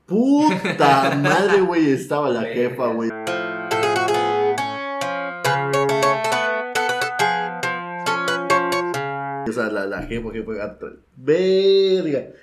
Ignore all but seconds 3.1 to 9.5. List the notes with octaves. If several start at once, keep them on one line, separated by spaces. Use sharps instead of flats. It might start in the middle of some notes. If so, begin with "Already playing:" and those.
Already playing: A2
F3
A2 A4
G#4
F#4
G#4
B3
C#4
F3
C#3 B4
C#5
A3
C#5
A4
B3 B4
B3 A4
B4
A4
F3 G#4
F3
C#4 A4
B4
F3 C#5
C#5
C#3